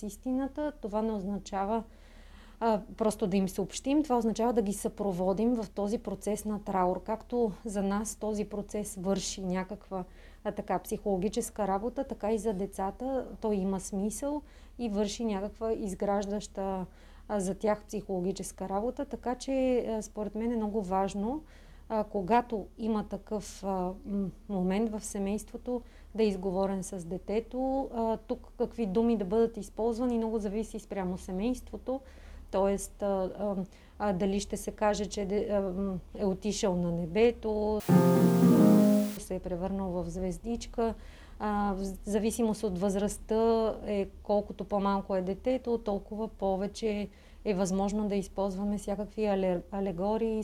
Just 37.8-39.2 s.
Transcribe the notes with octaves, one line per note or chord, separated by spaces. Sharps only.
C3 F3
F3 A#3
F3 A#3
D#4
G#3 C4